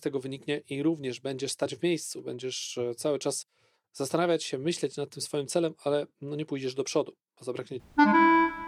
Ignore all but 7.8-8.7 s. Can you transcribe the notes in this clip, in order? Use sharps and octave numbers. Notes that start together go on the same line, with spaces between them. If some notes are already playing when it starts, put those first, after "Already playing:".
D4
G#3
E4